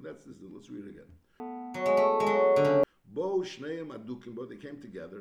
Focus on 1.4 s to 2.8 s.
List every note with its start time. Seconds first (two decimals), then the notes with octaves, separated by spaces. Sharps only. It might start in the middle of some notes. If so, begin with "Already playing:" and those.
Already playing: A3 B3
1.74 F#3
1.86 G#3
1.97 A3
2.20 G#3
2.27 F#3
2.56 D3
2.65 C#3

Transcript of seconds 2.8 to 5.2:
Bo shneim adukim bo, they came together.